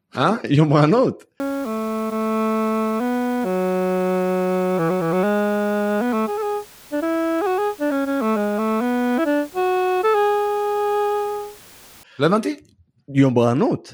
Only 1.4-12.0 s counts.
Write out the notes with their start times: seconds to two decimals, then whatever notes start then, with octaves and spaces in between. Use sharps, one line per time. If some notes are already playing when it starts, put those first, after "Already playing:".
Already playing: C#4
1.66 A3
2.11 A3
3.00 B3
3.45 F#3
4.78 E3
4.90 F#3
5.01 E3
5.12 F#3
5.24 G#3
6.01 B3
6.13 A3
6.28 G#4
6.38 A4
6.43 G#4
6.92 D4
7.02 E4
7.42 G#4
7.47 F#4
7.58 G#4
7.80 D4
7.91 C#4
8.06 C#4
8.21 A3
8.36 G#3
8.58 A3
8.81 B3
9.18 E4
9.26 D4
9.55 F#4
10.03 A4
10.15 G#4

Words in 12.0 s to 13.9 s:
לא הבנתי? יומרנות.